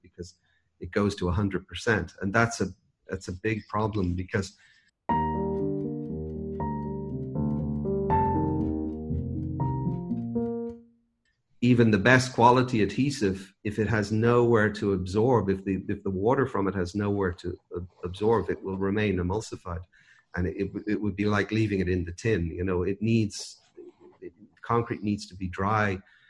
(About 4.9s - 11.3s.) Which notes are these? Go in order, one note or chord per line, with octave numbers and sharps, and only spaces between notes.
D#2 A#5
G3
D3
A#3
D#2
G3
D2 A#5
G3
C3
D2
D2
G3
F1 A5
D#3
D#2
A#3
F1
D#3
C2 A#5
F3
A#2
A#3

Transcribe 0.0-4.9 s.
because it goes to 100%. And that's a that's a big problem because